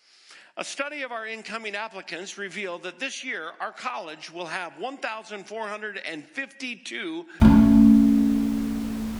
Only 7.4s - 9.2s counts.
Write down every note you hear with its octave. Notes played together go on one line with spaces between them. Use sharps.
A3 C#4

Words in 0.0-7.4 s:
a study of our incoming applicants revealed that this year our college will have 1,452